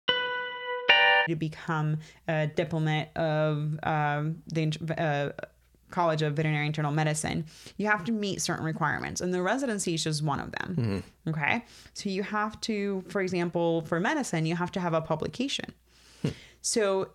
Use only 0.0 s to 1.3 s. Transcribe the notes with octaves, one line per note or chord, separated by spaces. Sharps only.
B4
B4 D5 G5 A#5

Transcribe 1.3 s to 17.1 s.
to become a diplomate of um, the uh, College of Veterinary Internal Medicine, you have to meet certain requirements, and the residency is just one of them. Mm-hmm. Okay, so you have to, for example, for medicine, you have to have a publication. So